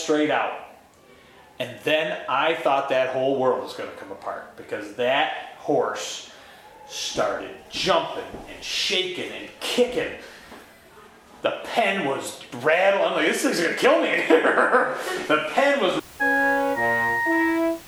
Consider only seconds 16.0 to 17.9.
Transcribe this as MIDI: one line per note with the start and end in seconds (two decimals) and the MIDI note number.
16.20 16.76 61
16.20 16.76 71
16.20 16.59 80
16.77 17.13 46
16.77 17.56 82
17.27 17.72 64